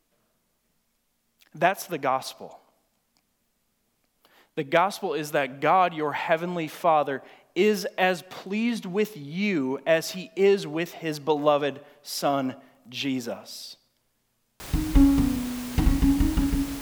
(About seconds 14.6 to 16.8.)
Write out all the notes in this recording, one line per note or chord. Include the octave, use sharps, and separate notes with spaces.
D#4
C#4
B3
D#4
C#4
C#4
D#4
C#4
C#4